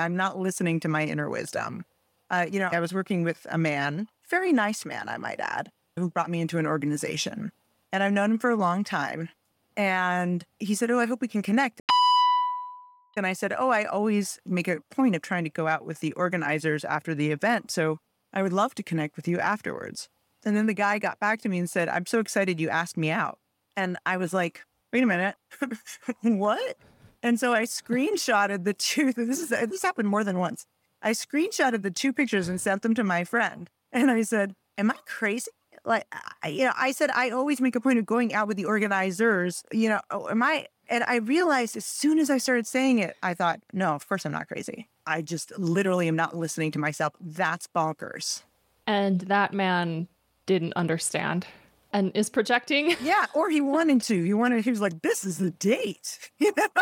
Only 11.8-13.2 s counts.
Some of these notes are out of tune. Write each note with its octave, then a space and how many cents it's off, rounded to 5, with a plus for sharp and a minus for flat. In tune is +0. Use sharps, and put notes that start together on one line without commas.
B5 +10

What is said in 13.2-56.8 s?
And I said, Oh, I always make a point of trying to go out with the organizers after the event. So I would love to connect with you afterwards. And then the guy got back to me and said, I'm so excited you asked me out. And I was like, Wait a minute. what? And so I screenshotted the two. This is this happened more than once. I screenshotted the two pictures and sent them to my friend. And I said, "Am I crazy?" Like, you know, I said I always make a point of going out with the organizers. You know, oh, am I? And I realized as soon as I started saying it, I thought, "No, of course I'm not crazy. I just literally am not listening to myself. That's bonkers." And that man didn't understand and is projecting. Yeah, or he wanted to. He wanted. He was like, "This is the date."